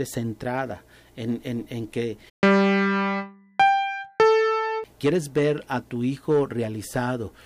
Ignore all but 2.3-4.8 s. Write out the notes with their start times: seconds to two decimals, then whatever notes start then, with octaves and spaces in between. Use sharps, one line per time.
2.43 G3
3.59 G5
4.20 A4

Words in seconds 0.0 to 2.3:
centrada, en, que